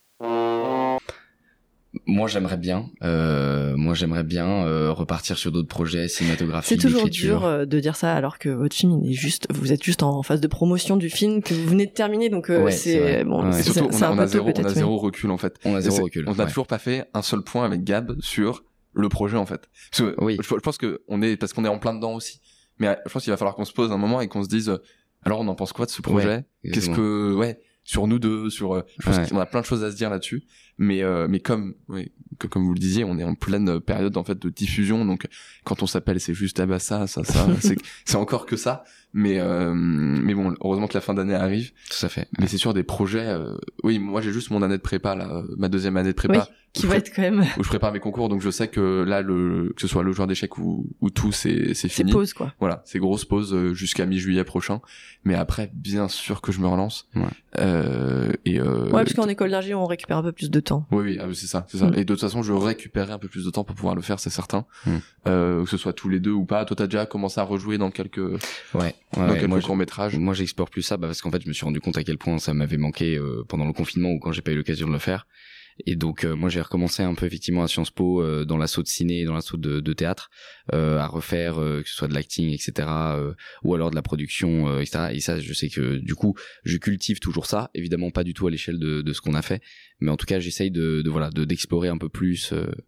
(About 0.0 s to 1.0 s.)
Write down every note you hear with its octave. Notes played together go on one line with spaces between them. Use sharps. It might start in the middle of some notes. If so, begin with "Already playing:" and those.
A#2
C3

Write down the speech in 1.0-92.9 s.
Moi j'aimerais bien euh, moi j'aimerais bien euh, repartir sur d'autres projets cinématographiques c'est toujours dur euh, de dire ça alors que votre film il est juste vous êtes juste en phase de promotion du film que vous venez de terminer donc euh, c'est bon ouais. surtout on a, on a zéro on a zéro recul en fait. On a zéro recul on n'a toujours pas fait un seul point avec Gab sur le projet en fait. Parce que oui. je, je pense que on est parce qu'on est en plein dedans aussi. Mais je pense qu'il va falloir qu'on se pose un moment et qu'on se dise alors on en pense quoi de ce projet? Qu'est-ce que ouais sur nous deux, sur. Euh, je pense qu'on a plein de choses à se dire là-dessus, mais euh, mais comme oui, que, comme vous le disiez, on est en pleine période en fait de diffusion, donc quand on s'appelle, c'est juste ah bah ça, ça, ça, c'est c'est encore que ça, mais euh, mais bon, heureusement que la fin d'année arrive. Tout à fait. Mais c'est sûr des projets. oui, moi j'ai juste mon année de prépa là, ma deuxième année de prépa. qui va être quand même. Où je prépare mes concours, donc je sais que là le que ce soit le joueur d'échecs ou ou tout, c'est c'est fini. C'est pause quoi. Voilà, c'est grosse pause jusqu'à mi-juillet prochain, mais après bien sûr que je me relance. Ouais. Euh, et euh, ouais, parce qu'en école d'ingé, on récupère un peu plus de temps. Oui, oui, ah, c'est ça, c'est ça. Mm. Et de toute façon, je récupérerai un peu plus de temps pour pouvoir le faire, c'est certain. Mm. Euh, que ce soit tous les deux ou pas. Toi, t'as déjà commencé à rejouer dans quelques, ouais, ouais dans quelques courts métrages. Moi, j'explore plus ça, bah, parce qu'en fait, je me suis rendu compte à quel point ça m'avait manqué euh, pendant le confinement ou quand j'ai pas eu l'occasion de le faire. Et donc euh, moi j'ai recommencé un peu effectivement à Sciences Po euh, dans l'assaut de ciné, dans l'assaut de, de théâtre, euh, à refaire que ce soit de l'acting, etc. ou alors de la production, etc. Et ça je sais que du coup je cultive toujours ça, évidemment pas du tout à l'échelle de, de ce qu'on a fait, mais en tout cas j'essaye de, de, voilà de d'explorer un peu plus